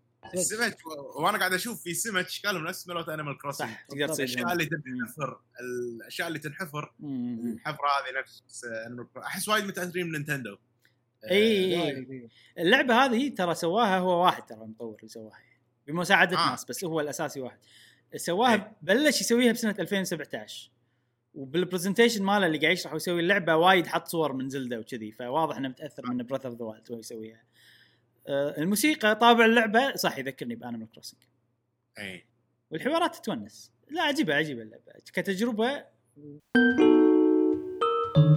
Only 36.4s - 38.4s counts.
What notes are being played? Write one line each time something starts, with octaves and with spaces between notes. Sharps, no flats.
B3 A#4 G6
D#4 F#4 A4
A#4 D#6 E6
D3 D#3 C#5